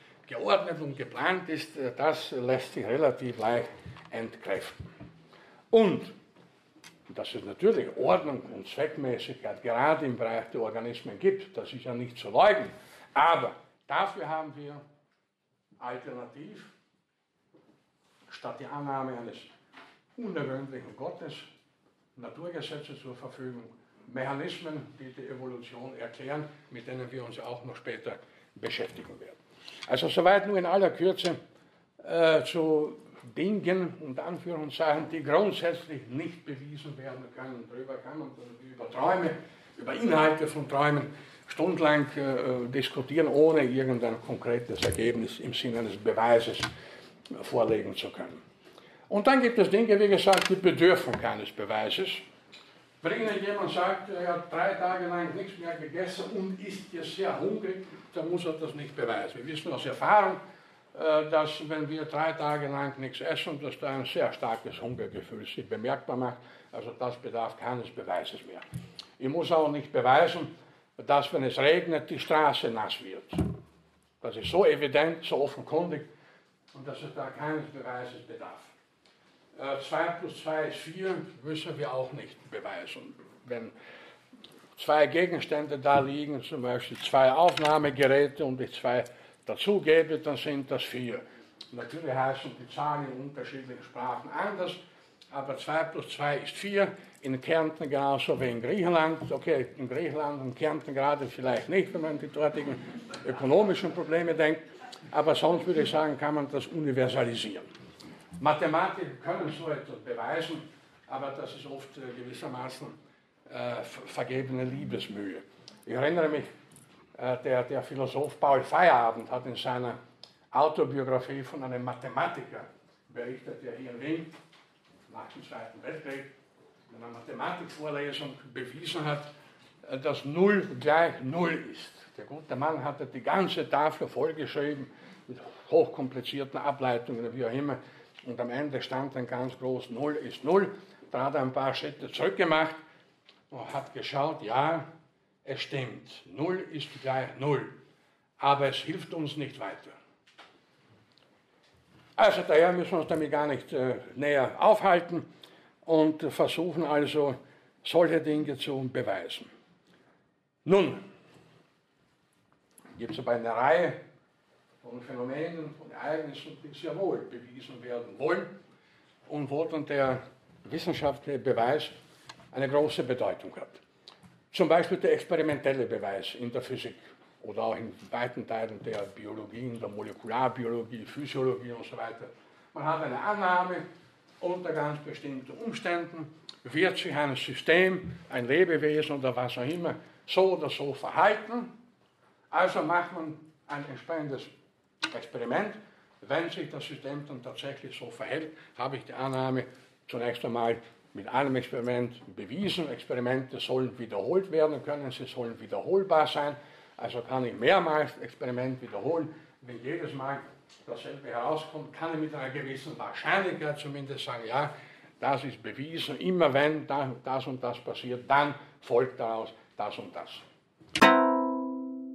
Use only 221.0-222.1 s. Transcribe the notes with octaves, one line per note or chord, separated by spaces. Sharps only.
C4 E4 B4 F#5 A#5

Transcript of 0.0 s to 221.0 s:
geordnet und geplant ist, äh, das lässt sich relativ leicht entkräften. Und dass es natürlich Ordnung und Zweckmäßigkeit gerade im Bereich der Organismen gibt, das ist ja nicht zu leugnen. Aber dafür haben wir alternativ, statt die Annahme eines unergründlichen Gottes, Naturgesetze zur Verfügung, Mechanismen, die die Evolution erklären, mit denen wir uns auch noch später beschäftigen werden. Also soweit nur in aller Kürze äh, zu Dingen und Anführungszeichen, die grundsätzlich nicht bewiesen werden können. Darüber kann man über Träume, über Inhalte von Träumen stundenlang äh, diskutieren, ohne irgendein konkretes Ergebnis im Sinne eines Beweises vorlegen zu können. Und dann gibt es Dinge, wie gesagt, die bedürfen keines Beweises. Wenn Ihnen jemand sagt, er hat drei Tage lang nichts mehr gegessen und ist jetzt sehr hungrig, dann muss er das nicht beweisen. Wir wissen aus Erfahrung, dass wenn wir drei Tage lang nichts essen, dass da ein sehr starkes Hungergefühl sich bemerkbar macht. Also das bedarf keines Beweises mehr. Ich muss auch nicht beweisen, dass wenn es regnet, die Straße nass wird. Das ist so evident, so offenkundig und dass es da keines Beweises bedarf. 2 äh, plus 2 ist 4, müssen wir auch nicht beweisen. Wenn zwei Gegenstände da liegen, zum Beispiel zwei Aufnahmegeräte und ich zwei dazugebe, dann sind das vier. Natürlich heißen die Zahlen in unterschiedlichen Sprachen anders, aber 2 plus 2 ist 4. In Kärnten genauso wie in Griechenland. Okay, in Griechenland und Kärnten gerade vielleicht nicht, wenn man an die dortigen ökonomischen Probleme denkt. Aber sonst würde ich sagen, kann man das universalisieren. Mathematiker können so etwas beweisen, aber das ist oft äh, gewissermaßen äh, vergebene Liebesmühe. Ich erinnere mich, der, der Philosoph Paul Feierabend hat in seiner Autobiografie von einem Mathematiker berichtet, der hier in Wien nach dem Zweiten Weltkrieg in einer Mathematikvorlesung bewiesen hat, äh, dass Null gleich Null ist. Der gute Mann hatte die ganze Tafel vollgeschrieben mit hochkomplizierten Ableitungen, wie auch immer. Und am Ende stand dann ganz groß Null ist Null. Da hat er ein paar Schritte zurückgemacht und hat geschaut, ja, es stimmt, Null ist gleich Null, aber es hilft uns nicht weiter. Also daher müssen wir uns damit gar nicht äh, näher aufhalten und versuchen also solche Dinge zu beweisen. Nun gibt es aber eine Reihe von Phänomenen, von Ereignissen, die sehr wohl bewiesen werden wollen und wo dann der wissenschaftliche Beweis eine große Bedeutung hat. Zum Beispiel der experimentelle Beweis in der Physik oder auch in weiten Teilen der Biologie, in der Molekularbiologie, Physiologie und so weiter. Man hat eine Annahme, unter ganz bestimmten Umständen wird sich ein System, ein Lebewesen oder was auch immer so oder so verhalten. Also macht man ein entsprechendes Experiment. Wenn sich das System dann tatsächlich so verhält, habe ich die Annahme zunächst einmal mit einem Experiment bewiesen. Experimente sollen wiederholt werden können, sie sollen wiederholbar sein. Also kann ich mehrmals Experiment wiederholen. Wenn jedes Mal dasselbe herauskommt, kann ich mit einer gewissen Wahrscheinlichkeit zumindest sagen, ja, das ist bewiesen. Immer wenn das und das passiert, dann folgt daraus das und das.